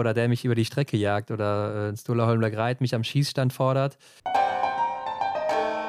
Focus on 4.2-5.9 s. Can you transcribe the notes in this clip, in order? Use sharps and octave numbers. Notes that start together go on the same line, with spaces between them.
F#5
C3 G3 C4 G5
F#5
G5
A#5
A5
G5
D#5
C3 D#3 A3 G5